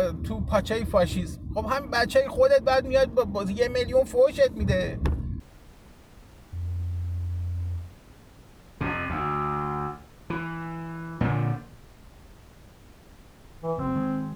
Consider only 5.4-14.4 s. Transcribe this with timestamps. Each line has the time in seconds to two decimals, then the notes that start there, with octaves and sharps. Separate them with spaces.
6.53 F2
8.81 F2 C3
9.10 D2
10.30 E3
11.21 A#2 D3 F3
13.63 E3
13.78 F#1 C4
13.95 D#3 G#3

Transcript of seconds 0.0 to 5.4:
تو پاچه فاشیسم خب هم بچه خودت بعد میاد با یه میلیون فوشت میده.